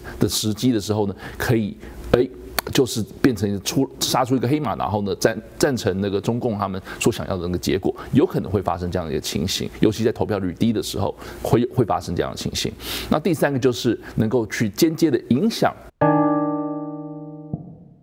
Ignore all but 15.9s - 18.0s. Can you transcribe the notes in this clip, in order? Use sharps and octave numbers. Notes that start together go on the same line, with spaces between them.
D#3 D4 G#5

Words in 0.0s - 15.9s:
的时机的时候呢，可以哎，就是变成出杀出一个黑马，然后呢赞赞成那个中共他们所想要的那个结果，有可能会发生这样的一个情形，尤其在投票率低的时候，会会发生这样的情形。那第三个就是能够去间接的影响。